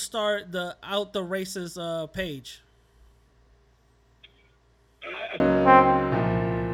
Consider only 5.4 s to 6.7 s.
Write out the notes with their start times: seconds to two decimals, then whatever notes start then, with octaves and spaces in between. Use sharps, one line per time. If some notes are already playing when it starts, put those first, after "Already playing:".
Already playing: C#2 C#3 F#3 A#3 D#4
5.66 C4
6.12 C2 A#2 F3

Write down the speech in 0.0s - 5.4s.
start the out the races uh page? I